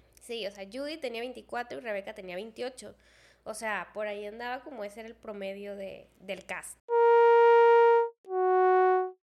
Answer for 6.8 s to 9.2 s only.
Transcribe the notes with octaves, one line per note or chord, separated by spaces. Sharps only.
A#4
F#4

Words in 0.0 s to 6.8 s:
Sí, o sea, Judy tenía 24 y Rebecca tenía 28. O sea, por ahí andaba como ese era el promedio de, del cast.